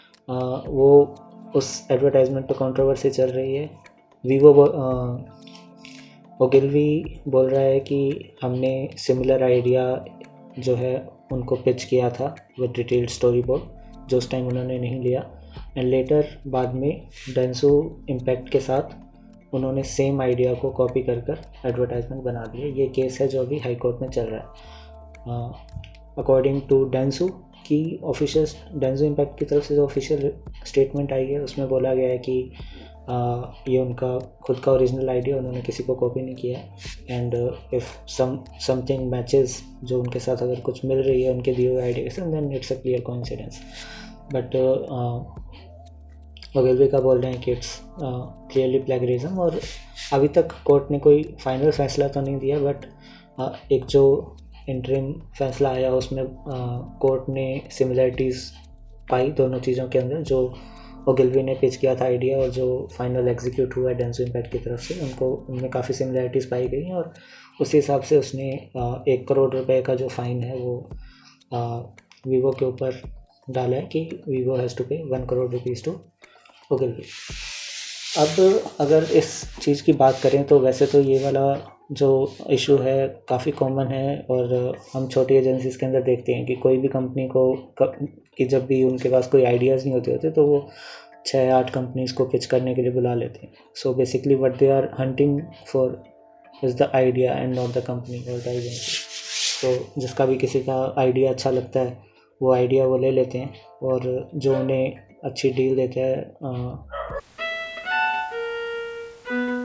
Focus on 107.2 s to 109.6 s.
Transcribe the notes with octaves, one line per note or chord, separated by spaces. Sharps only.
E5
F#5 A5
A#4
B3 B4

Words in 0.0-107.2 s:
वो उस एडवर्टाइजमेंट पर कंट्रोवर्सी चल रही है। वीवो ओगिलवी बोल रहा है कि हमने सिमिलर आइडिया जो है उनको पिच किया था विद डिटेल्ड स्टोरी बोर्ड जो उस टाइम उन्होंने नहीं लिया। एंड लेटर बाद में डेंसो इम्पैक्ट के साथ उन्होंने सेम आइडिया को कॉपी कर कर एडवर्टाइजमेंट बना दिया। ये केस है जो अभी हाई कोर्ट में चल रहा है। अकॉर्डिंग टू डेंसू की ऑफिशियल डेंजो इम्पैक्ट की तरफ़ से जो ऑफिशियल स्टेटमेंट आई है उसमें बोला गया है कि आ, ये उनका खुद का ओरिजिनल आइडिया उन्होंने किसी को कॉपी नहीं किया and if some something matches जो उनके साथ अगर कुछ मिल रही है उनके दिए हुए आइडिया के साथ then it's a clear coincidence but वगैरह का बोल रहे हैं कि इट्स क्लियरली प्लेगरिज्म और अभी तक कोर्ट ने कोई फाइनल फैसला तो नहीं दिया बट एक जो इंटरिम फैसला आया, उसमें कोर्ट ने सिमिलरिटीज़ पाई दोनों चीज़ों के अंदर, जो ओगिलवी ने पिच किया था आइडिया और जो फाइनल एग्जीक्यूट हुआ है डेंसो इम्पैक्ट की तरफ़ से, उनको, उनमें काफ़ी सिमिलरिटीज़ पाई गई और उसी हिसाब से उसने एक करोड़ रुपए का जो फ़ाइन है वो वीवो के ऊपर डाला है कि Vivo has to pay one crore rupees to Ogilvy अब अगर इस चीज़ की बात करें तो वैसे तो ये वाला जो इशू है, काफ़ी कॉमन है और हम छोटी एजेंसीज़ के अंदर देखते हैं कि कोई भी कंपनी को कि जब भी उनके पास कोई आइडियाज़ नहीं होते होते तो वो छः आठ कंपनीज़ को पिच करने के लिए बुला लेते हैं। So basically what they are hunting for is the idea and not the company और द एजेंसी तो जिसका भी किसी का आइडिया अच्छा लगता है, वो आइडिया वो ले लेते हैं और जो उन्हें अच्छी डील देता है